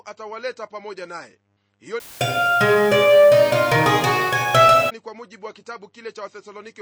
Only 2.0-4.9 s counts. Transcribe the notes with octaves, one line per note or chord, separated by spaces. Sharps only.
F5
G#3
D5
D#4
F4
D#3
G#4
F#4
G#5
E5
E5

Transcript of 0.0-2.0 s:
atawaleta pamoja naye. Hiyo